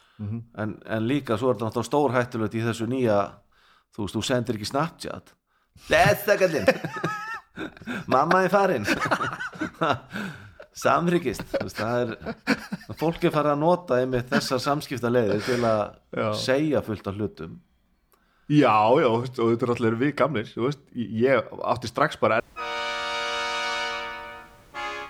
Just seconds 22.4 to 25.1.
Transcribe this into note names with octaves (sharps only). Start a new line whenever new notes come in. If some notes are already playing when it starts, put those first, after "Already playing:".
A#3 E4 A#4 D5 F#5 D#6
C#4 D4 F4 G#4